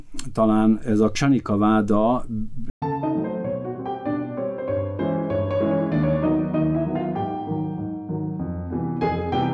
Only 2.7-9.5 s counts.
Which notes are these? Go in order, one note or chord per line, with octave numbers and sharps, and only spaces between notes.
C#3 A4 A5
D#4 D#5
F#3 A3 C4
C5
B2 C#5
F#4 F#5
G3 C4
G4 G5
B2 D4 D5
G3 C4 C#5
C5
G2 C#5
E3 G#3 C#4 E4 C5
G2 C#5
C#5
E3 G#3 C#4 E4
C#5
D#2 D4 D5
C#5
D5
D#3 F#3 B3 D#4 D#5
D#2 D#4 D#5
E4 E5
D#3 F#3 B3
F4 F5
G#2 G4 G5
D#3 F#3
G#2
D#3 F#3
F2
C3 E3 G3 B3
F2 G#4 G#5
C3 E3 G3 B3 G4 G5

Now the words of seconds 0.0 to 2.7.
talán ez a Csanika váda,